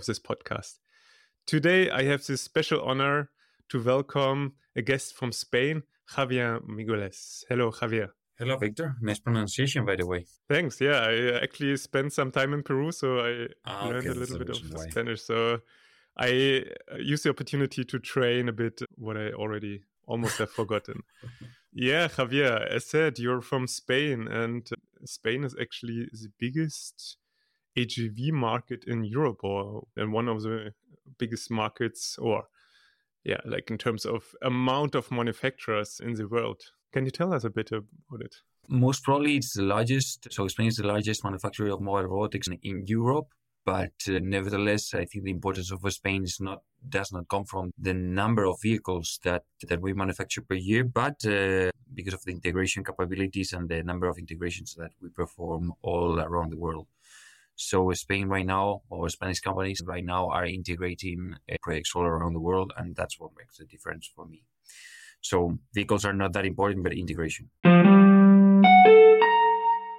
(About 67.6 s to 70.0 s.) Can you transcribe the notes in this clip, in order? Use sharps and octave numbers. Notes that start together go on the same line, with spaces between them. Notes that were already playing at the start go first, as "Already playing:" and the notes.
F3
G3
F#5
A4
A#5